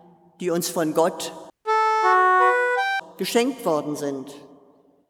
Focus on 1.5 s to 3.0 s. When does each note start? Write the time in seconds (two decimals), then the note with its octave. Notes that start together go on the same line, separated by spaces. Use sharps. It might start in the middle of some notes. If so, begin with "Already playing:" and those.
1.67 A4
2.03 F#4
2.40 B4
2.77 G5